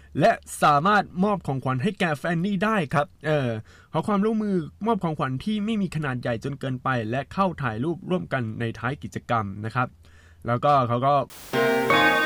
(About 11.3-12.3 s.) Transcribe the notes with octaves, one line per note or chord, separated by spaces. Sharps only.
C3 A#3 A#4
F2 D#4 C#5 G#5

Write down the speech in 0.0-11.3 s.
และสามารถมอบของขวัญให้แก่แฟนนี่ได้ครับ เออขอความร่วมมือมอบของขวัญที่ไม่มีขนาดใหญ่จนเกินไป และเข้าถ่ายรูปร่วมกันในท้ายกิจกรรมนะครับแล้วก็เขาก็